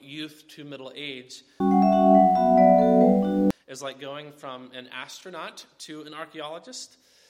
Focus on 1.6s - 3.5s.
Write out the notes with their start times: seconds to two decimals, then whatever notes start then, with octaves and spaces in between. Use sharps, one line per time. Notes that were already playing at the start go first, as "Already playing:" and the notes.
Already playing: G3 C#4 F#4 G5
1.71 G3 F#5
1.82 E5
1.92 C#4 F#4 F#5
2.14 F#3 F#5
2.35 B3 F#4 E5
2.58 F#3 D5
2.78 B3 F#4 A4
3.01 G3 B4
3.23 D4 F#4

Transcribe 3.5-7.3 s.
is like going from an astronaut to an archaeologist.